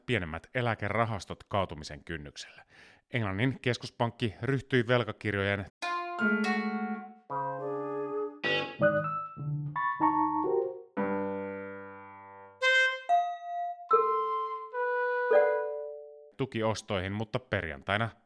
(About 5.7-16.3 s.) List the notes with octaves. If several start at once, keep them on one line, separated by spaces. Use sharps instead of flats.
F4
G#3 A3 F6
F#4
C#3 C5
D4 G#4
G1 C#4
D#2 G#2 D#3 D5 D#6 F#6
E6
C2 F2 D3
B5 C#6 A6
D#2 D#4 A5 A#5 C#6
F#4 G4 A#4 C5
G2
C5
F5
A4 C6 E6
B4
A4 D5 F#5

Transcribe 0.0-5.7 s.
pienemmät eläkerahastot kaatumisen kynnykselle. Englannin keskuspankki ryhtyi velkakirjojen